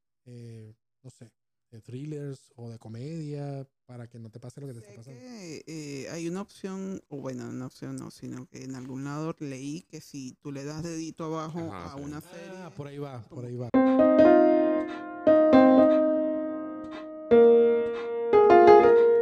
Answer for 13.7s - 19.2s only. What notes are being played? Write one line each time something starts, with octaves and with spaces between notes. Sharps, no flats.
C4
D#4
D#4
F4
D#4
C4
D#4
A#3
G#4
F4
G#4
G#4
A#4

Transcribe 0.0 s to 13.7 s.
eh, no sé, de thrillers o de comedia para que no te pase lo que te está pasando. que eh, hay una opción, o bueno, una opción no, sino que en algún lado leí que si tú le das dedito abajo Ajá, a sí. una serie, Ah, por ahí va, por ahí va.